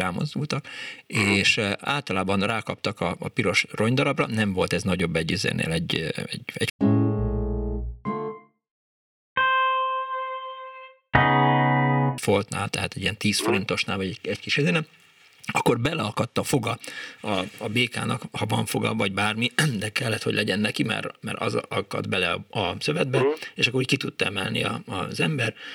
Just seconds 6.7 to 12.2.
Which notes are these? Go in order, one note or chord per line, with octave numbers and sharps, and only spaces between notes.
A2 G#3 C#4 E4
A#1
D3 A3 F4 C6
C5
C#3 B3 D#4 G#4 D#5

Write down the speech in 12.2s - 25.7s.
foltnál, tehát egy ilyen 10 forintosnál, vagy egy, egy kis nem, akkor beleakadt a foga a, a békának, ha van foga, vagy bármi, de kellett, hogy legyen neki, mert, mert az akadt bele a, a szövetbe, uh-huh. és akkor úgy ki tudta emelni a, az ember,